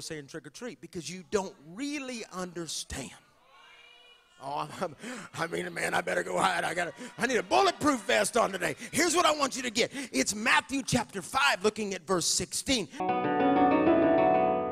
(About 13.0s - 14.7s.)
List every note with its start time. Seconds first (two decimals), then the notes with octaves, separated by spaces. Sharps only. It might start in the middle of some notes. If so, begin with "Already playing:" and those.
Already playing: F#3 D#4
13.09 B3
13.24 D3
13.39 B3 C#4
13.56 F#3 D4
13.71 F#3 D#4
13.86 B3 E4
14.02 D3
14.18 F#3
14.34 B3